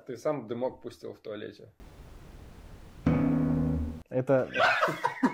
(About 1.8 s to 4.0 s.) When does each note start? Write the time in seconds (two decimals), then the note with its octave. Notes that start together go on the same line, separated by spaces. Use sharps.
3.06 D#2 B3 C#4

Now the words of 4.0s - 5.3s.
Это...